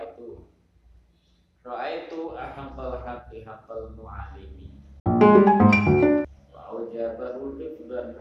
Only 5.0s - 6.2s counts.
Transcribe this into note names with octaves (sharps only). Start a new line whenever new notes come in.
A#1
G#3
G3
G#5
G#2
D7
D2
D4